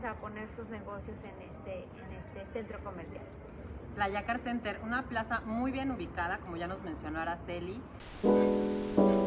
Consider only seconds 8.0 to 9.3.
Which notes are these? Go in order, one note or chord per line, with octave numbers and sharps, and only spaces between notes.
G#3 B3 D4 F#4 B4
G3 B3 E4 G#4 C#5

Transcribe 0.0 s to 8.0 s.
a poner sus negocios en este, en este centro comercial. Playa Car Center, una plaza muy bien ubicada, como ya nos mencionó Araceli,